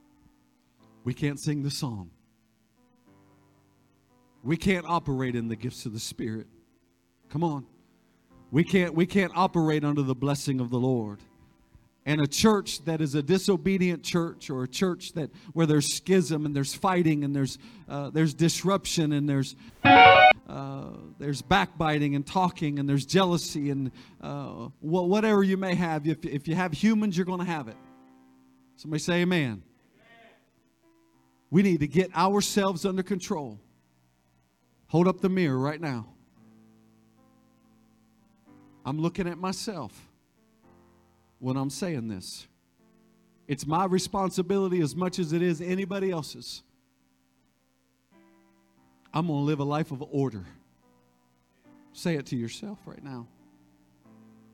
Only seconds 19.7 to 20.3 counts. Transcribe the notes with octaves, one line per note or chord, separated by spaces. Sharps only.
C#4 F#5
A#4
C#5
D#5